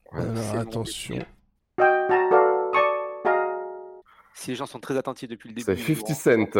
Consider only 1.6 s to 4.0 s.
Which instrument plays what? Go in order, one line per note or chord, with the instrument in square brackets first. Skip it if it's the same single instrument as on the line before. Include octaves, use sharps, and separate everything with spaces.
[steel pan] F#4 D#5 G5
F#4 A5 A#5
F#4 A4 B4 D5 F5
D5 A5 C#6 D#6
F#4 G#4 D#5 F5 A#5